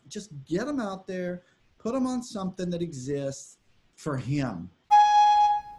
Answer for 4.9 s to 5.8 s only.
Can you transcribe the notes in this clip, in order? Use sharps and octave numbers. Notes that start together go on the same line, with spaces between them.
G#5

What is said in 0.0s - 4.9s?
Just get them out there, put them on something that exists for him.